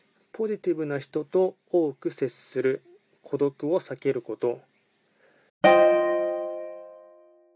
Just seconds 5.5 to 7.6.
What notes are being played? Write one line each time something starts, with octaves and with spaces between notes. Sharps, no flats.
F4 C5 D#5 G5